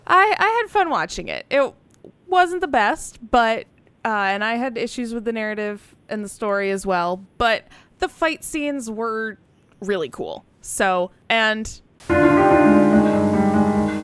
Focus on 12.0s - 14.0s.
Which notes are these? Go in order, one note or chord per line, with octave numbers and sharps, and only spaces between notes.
D3 D4 F4
D4 F4
D3
D#4 G4
D3 D4 F4
G#3
D3
D#3 G#3
G2
G2 G3
D#3 G#3
D#3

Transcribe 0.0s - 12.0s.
I, I had fun watching it. It wasn't the best, but uh, and I had issues with the narrative and the story as well. But the fight scenes were really cool. So and